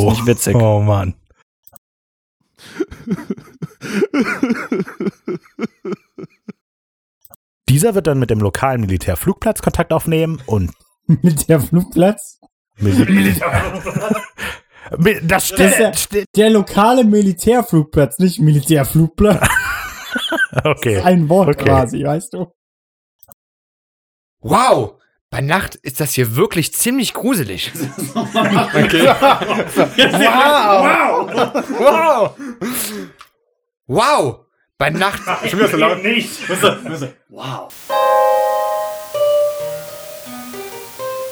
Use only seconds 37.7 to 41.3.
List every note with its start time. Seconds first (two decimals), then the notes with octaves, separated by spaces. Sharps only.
37.90 C5 C#5 D#5 G#5
39.14 D5
39.60 D#3
39.88 D#5
40.26 B3
40.53 G4
40.72 A#4
40.99 C5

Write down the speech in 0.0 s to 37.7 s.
Ist nicht witzig. Oh Mann. Dieser wird dann mit dem lokalen Militärflugplatz Kontakt aufnehmen und Militärflugplatz? Mil- das Das ist ja steht. der lokale Militärflugplatz, nicht Militärflugplatz. Okay. Ein Wort Okay. quasi, weißt du? Wow! Bei Nacht ist das hier wirklich ziemlich gruselig. okay. wow! Wow! Wow! Bei Nacht. Schon wieder so laut? Nicht. Wow.